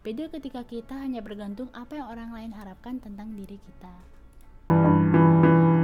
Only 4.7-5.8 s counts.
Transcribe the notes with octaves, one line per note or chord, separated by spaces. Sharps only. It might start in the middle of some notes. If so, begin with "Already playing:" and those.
Already playing: G2 E3
G2
E3
E3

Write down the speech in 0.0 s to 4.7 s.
Beda ketika kita hanya bergantung apa yang orang lain harapkan tentang diri kita.